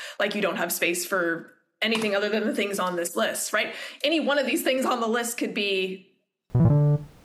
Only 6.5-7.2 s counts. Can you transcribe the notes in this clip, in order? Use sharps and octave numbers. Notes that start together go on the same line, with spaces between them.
B2
E3
A#2
D3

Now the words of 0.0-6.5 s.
like you don't have space for anything other than the things on this list, right? Any one of these things on the list could be